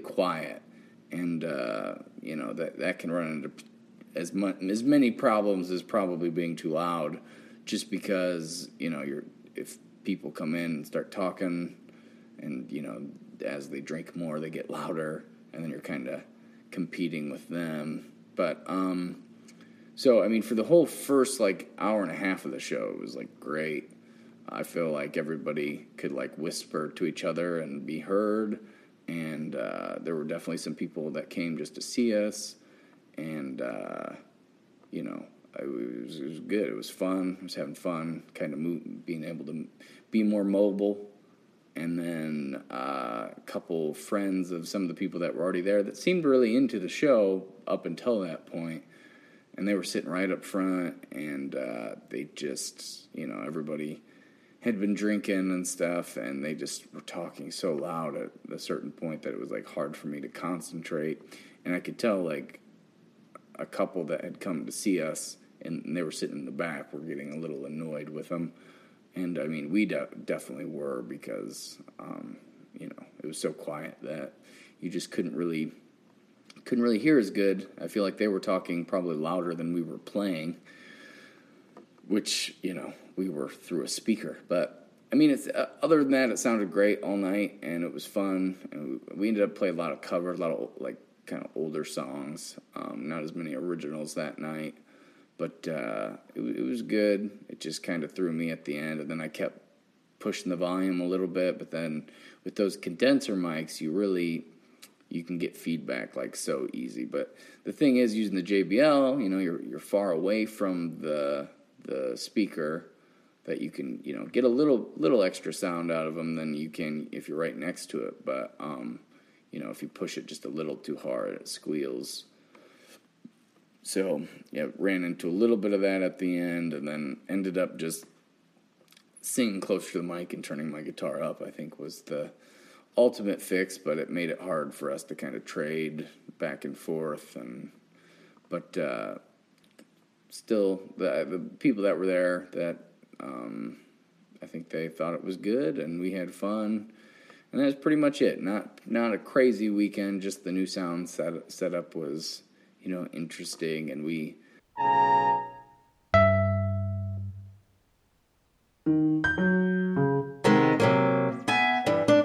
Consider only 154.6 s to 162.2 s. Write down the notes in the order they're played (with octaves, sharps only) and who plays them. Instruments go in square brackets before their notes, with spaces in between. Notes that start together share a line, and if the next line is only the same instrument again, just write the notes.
[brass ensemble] B1 C#3 G#5 A#5
[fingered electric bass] G2 [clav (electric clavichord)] E5
[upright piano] D#3
G6
F#3
C#3
[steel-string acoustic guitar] C3 D#3 G#3 B3
C3 F#3 A#3
B3 E5 G#5
G2 E3
D4